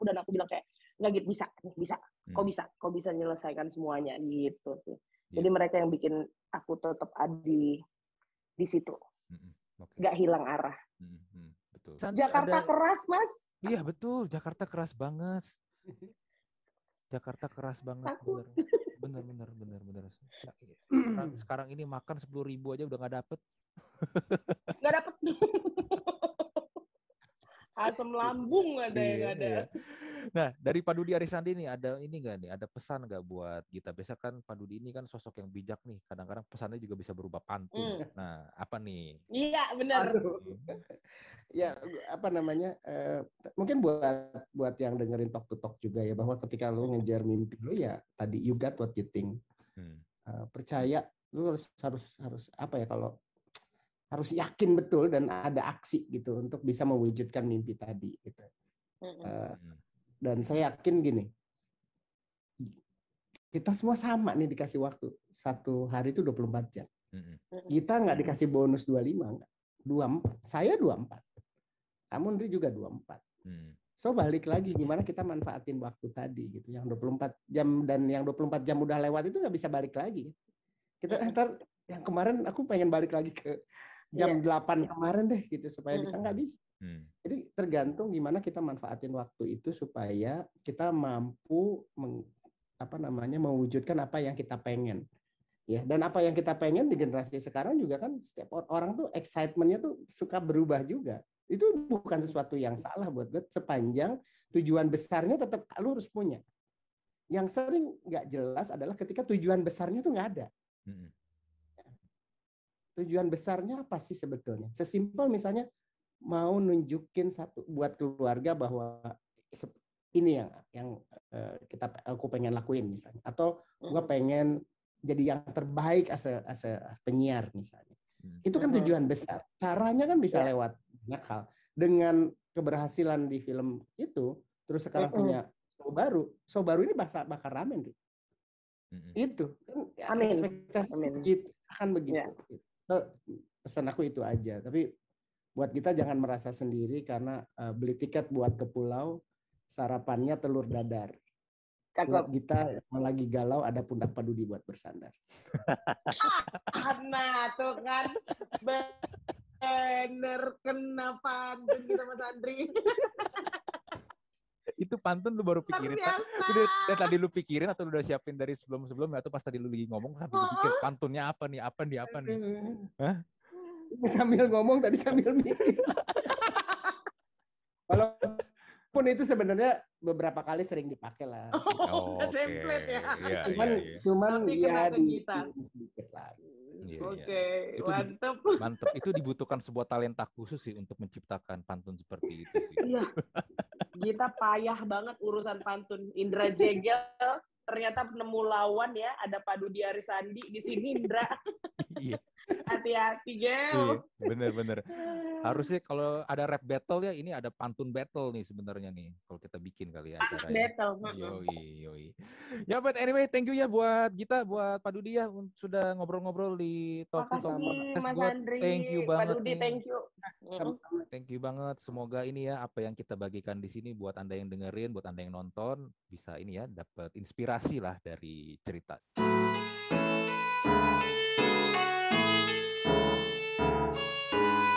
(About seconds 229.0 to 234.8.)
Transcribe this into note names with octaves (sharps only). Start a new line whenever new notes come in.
A2 F#3 A3 B4
G#4
E3 A3 C#4 A4
B4
D2 C#3 G#3 D4 B4
A4
C#3 G#3 B3 D4 F#4 G#4
F#4
A2 E3 A3 E4 G#4
A4
D2 C#3 E3 G#3 C#4
D2 C#3 E3
C#5
G#2 G#3 D4 G#4 B4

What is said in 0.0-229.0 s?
dan aku bilang kayak nggak gitu bisa bisa hmm. kok bisa kok bisa menyelesaikan semuanya gitu sih yeah. jadi mereka yang bikin aku tetap ada di di situ hmm. okay. nggak hilang arah hmm. Betul. Jakarta ada... keras, Mas. Iya, betul. Jakarta keras banget. Jakarta keras banget. Bener, bener, bener, bener, bener. Sekarang, sekarang ini makan sepuluh ribu aja udah nggak dapet. Nggak dapet. asam lambung ada yang iya, ada. Iya. Nah, dari Pak Dudi Arisandi nih ada ini enggak nih? Ada pesan enggak buat kita? Biasa kan Pak Dudi ini kan sosok yang bijak nih. Kadang-kadang pesannya juga bisa berubah pantun. Mm. Nah, apa nih? Iya, benar. ya, apa namanya? Uh, mungkin buat buat yang dengerin talk to talk juga ya bahwa ketika lu ngejar mimpi lu ya tadi you got what you think. Hmm. Uh, percaya lu harus harus harus apa ya kalau harus yakin betul dan ada aksi gitu untuk bisa mewujudkan mimpi tadi gitu. Uh, dan saya yakin gini, kita semua sama nih dikasih waktu satu hari itu 24 jam. Kita nggak dikasih bonus 25 enggak. 24. Saya 24. Kamu Ndri juga 24. Mm. So balik lagi gimana kita manfaatin waktu tadi gitu. Yang 24 jam dan yang 24 jam udah lewat itu nggak bisa balik lagi. Kita ntar yang kemarin aku pengen balik lagi ke jam yeah. Iya. 8 kemarin deh gitu supaya bisa nggak bisa. Hmm. Jadi tergantung gimana kita manfaatin waktu itu supaya kita mampu meng, apa namanya mewujudkan apa yang kita pengen. Ya, dan apa yang kita pengen di generasi sekarang juga kan setiap orang tuh excitementnya tuh suka berubah juga. Itu bukan sesuatu yang salah buat gue sepanjang tujuan besarnya tetap lu harus punya. Yang sering nggak jelas adalah ketika tujuan besarnya tuh nggak ada. Hmm tujuan besarnya apa sih sebetulnya? Sesimpel misalnya mau nunjukin satu buat keluarga bahwa ini yang yang uh, kita aku pengen lakuin misalnya atau gua hmm. pengen jadi yang terbaik as a, as a penyiar misalnya. Hmm. Itu kan hmm. tujuan besar. Caranya kan bisa ya. lewat banyak hal. Dengan keberhasilan di film itu, terus sekarang punya show baru, show baru ini bakal bakal ramen, gitu. Itu kan Amin. ekspektasi Amin. akan begitu. Ya. Pesan aku itu aja. Tapi buat kita jangan merasa sendiri karena uh, beli tiket buat ke pulau sarapannya telur dadar. Cakep. Buat kita yang lagi galau ada pundak padudi buat bersandar. nah tuh kan bener kenapa gitu Mas Andri. Itu pantun lu baru pikirin. Udah, udah tadi lu pikirin atau lu udah siapin dari sebelum sebelumnya atau pas tadi lu lagi ngomong sambil oh. pikir pantunnya apa nih? Apa nih? Apa nih? Hah? sambil ngomong tadi sambil mikir walaupun itu sebenarnya beberapa kali sering dipakai lah. Oh, okay. template ya. Iya, cuman iya, iya. cuman Tapi ya di, sedikit lah. Iya, Oke, okay, iya. mantep. Mantep. Itu dibutuhkan sebuah talenta khusus sih untuk menciptakan pantun seperti itu sih. Iya. Kita payah banget urusan pantun. Indra Jegel ternyata penemu lawan ya ada Pak Dudi Arisandi di sini Indra iya. Hati-hati, Gel. Iya, bener-bener. Harusnya kalau ada rap battle ya, ini ada pantun battle nih sebenarnya nih. Kalau kita bikin kali ya acaranya. Battle. Yoi, yoi. Ya, but anyway, thank you ya buat kita, buat Pak Dudi ya sudah ngobrol-ngobrol di Talk to Talk. Mas Andri. Thank you banget. Pak Dudi, thank you. Thank you banget. Semoga ini ya apa yang kita bagikan di sini buat Anda yang dengerin, buat Anda yang nonton bisa ini ya dapat inspirasi lah dari cerita,